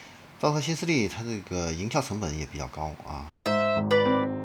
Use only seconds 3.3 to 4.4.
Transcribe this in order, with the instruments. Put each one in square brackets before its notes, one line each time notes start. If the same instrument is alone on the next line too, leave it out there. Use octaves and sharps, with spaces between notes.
[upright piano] G#2 [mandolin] C5 E5
[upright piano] G#1
[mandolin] B4 D5
[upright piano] C4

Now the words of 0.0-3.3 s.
造车新势力，它这个营销成本也比较高啊。